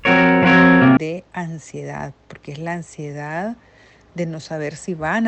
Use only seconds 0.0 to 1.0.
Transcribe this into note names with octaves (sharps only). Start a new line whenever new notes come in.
F3 C4 F#4 A#4 C#5
F3 C4 F#4 A#4 C#5
C3 A#3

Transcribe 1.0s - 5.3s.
de ansiedad, porque es la ansiedad de no saber si van